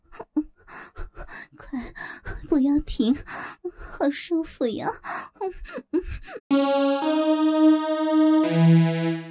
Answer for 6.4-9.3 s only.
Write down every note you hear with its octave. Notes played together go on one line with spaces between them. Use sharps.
C#4
D#4
E3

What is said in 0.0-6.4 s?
：“快，不要停，好舒服呀！”